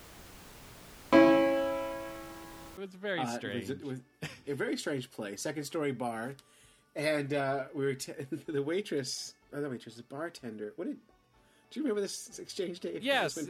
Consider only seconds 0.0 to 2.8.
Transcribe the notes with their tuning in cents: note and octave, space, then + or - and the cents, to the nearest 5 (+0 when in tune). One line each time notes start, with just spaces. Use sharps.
C#4 -25 E4 +0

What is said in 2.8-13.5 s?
was very uh, strange. With, with a very strange place, second story bar, and uh, we were t- the waitress, or the waitress, the bartender. What did Do you remember this exchange, Dave? Yes.